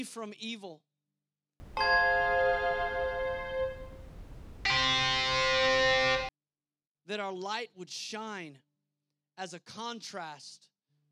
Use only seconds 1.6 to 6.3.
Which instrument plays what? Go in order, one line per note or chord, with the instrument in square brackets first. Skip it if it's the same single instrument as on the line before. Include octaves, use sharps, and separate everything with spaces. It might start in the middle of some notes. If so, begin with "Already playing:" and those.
[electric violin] G#4 F5 [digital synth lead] C5 [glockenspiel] A5 C6 G#6
[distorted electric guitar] G4 C5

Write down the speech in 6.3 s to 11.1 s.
that our light would shine as a contrast